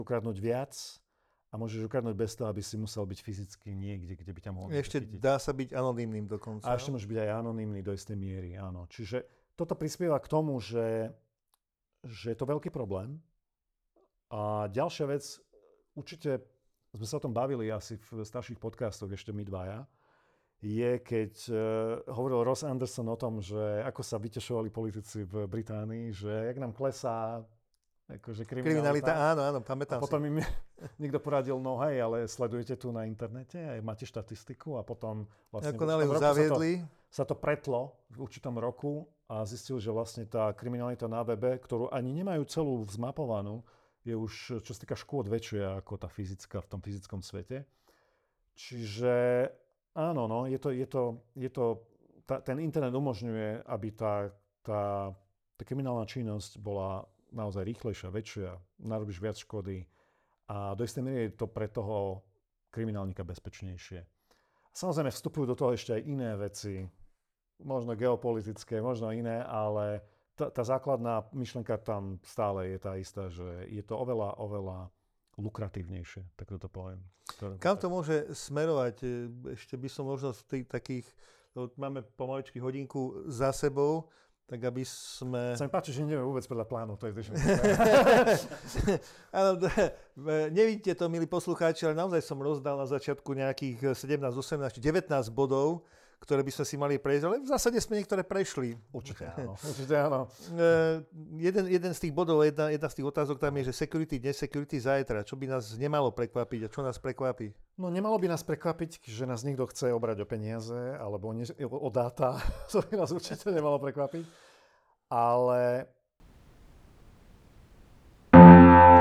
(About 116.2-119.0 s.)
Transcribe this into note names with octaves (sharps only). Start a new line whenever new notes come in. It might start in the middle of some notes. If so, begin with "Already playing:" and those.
F2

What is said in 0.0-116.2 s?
ukradnúť viac a môžeš ukradnúť bez toho, aby si musel byť fyzicky niekde, kde by ťa mohol Ešte chytiť. dá sa byť anonymným dokonca. A ešte môžeš byť aj anonymný do istej miery, áno. Čiže toto prispieva k tomu, že, že je to veľký problém, a ďalšia vec, určite sme sa o tom bavili asi v starších podcastoch ešte my dvaja, je, keď uh, hovoril Ross Anderson o tom, že ako sa vytešovali politici v Británii, že jak nám klesá akože kriminalita. kriminalita. áno, áno, pamätám a potom si. im niekto poradil, no hej, ale sledujete tu na internete, aj máte štatistiku a potom vlastne... Ako v zaviedli. Sa to, sa to pretlo v určitom roku a zistil, že vlastne tá kriminalita na webe, ktorú ani nemajú celú zmapovanú, je už, čo sa týka škôd, väčšia ako tá fyzická v tom fyzickom svete. Čiže áno, no, je to, je to, je to tá, ten internet umožňuje, aby tá, tá, tá kriminálna činnosť bola naozaj rýchlejšia, väčšia, narobíš viac škody a do istej miery je to pre toho kriminálnika bezpečnejšie. Samozrejme vstupujú do toho ešte aj iné veci, možno geopolitické, možno iné, ale tá, tá základná myšlenka tam stále je tá istá, že je to oveľa, oveľa lukratívnejšie, tak to poviem. Kam to môže smerovať? E, ešte by som možno v tých takých, máme pomaličky hodinku za sebou, tak aby sme... Sa mi páči, že neviem vôbec podľa plánu, to je Áno, nevidíte to, milí poslucháči, ale naozaj som rozdal na začiatku nejakých 17, 18, 19 bodov, ktoré by sme si mali prejsť, ale v zásade sme niektoré prešli. Určite áno. Určite áno. Uh, jeden, jeden z tých bodov, jedna, jedna z tých otázok tam je, že security dnes, security zajtra. Čo by nás nemalo prekvapiť a čo nás prekvapí? No nemalo by nás prekvapiť, že nás niekto chce obrať o peniaze alebo o, o dáta. to by nás určite nemalo prekvapiť. Ale